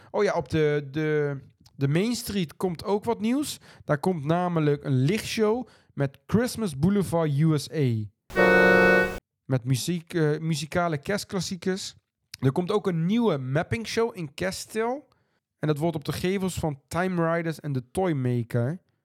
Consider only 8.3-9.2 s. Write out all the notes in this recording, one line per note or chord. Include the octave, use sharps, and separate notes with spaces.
A#2 D3 F3 F#3 F#4